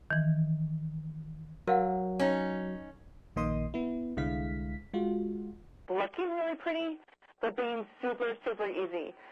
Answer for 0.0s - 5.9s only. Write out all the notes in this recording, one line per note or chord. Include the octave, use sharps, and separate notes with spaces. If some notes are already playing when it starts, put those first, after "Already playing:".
D#3 E3
F#3 A#4 F5 F#5
C#4 D#4
A#1 D#3 A#3 D#5 C6 D#6
B3 E4
C2 D3 G#3 E4 F5 B6
G#3 F4 F#4